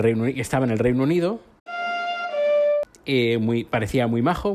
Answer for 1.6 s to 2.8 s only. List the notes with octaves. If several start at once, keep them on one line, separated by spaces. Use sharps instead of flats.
F5
D5